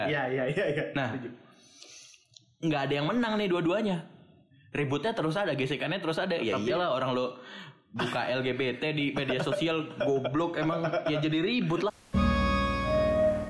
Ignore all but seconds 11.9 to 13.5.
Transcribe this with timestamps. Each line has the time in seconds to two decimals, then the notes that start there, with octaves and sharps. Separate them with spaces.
12.14 A#1 D#2 C#3 G3 G#3 C#4 C#5 D#6
12.83 D#1 G2 D#5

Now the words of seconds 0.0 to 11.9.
Iya, iya, iya, iya. Nah, nggak ada yang menang nih dua-duanya. Ributnya terus ada, gesekannya terus ada. Ya iyalah orang lo buka LGBT di media sosial goblok emang ya jadi ribut lah.